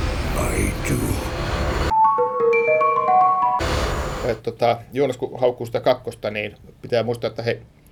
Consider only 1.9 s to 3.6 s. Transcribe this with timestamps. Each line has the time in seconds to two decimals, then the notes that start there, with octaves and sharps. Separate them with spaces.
1.91 A5
2.04 C#6
2.18 B4
2.40 A#4
2.53 D7
2.68 D#5
2.81 C#6
2.96 C6
3.08 F#5
3.21 C#6
3.42 B5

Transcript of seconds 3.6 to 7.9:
Et, tota, Joonas kun haukkuu sitä kakkosta, niin pitää muistaa, että he,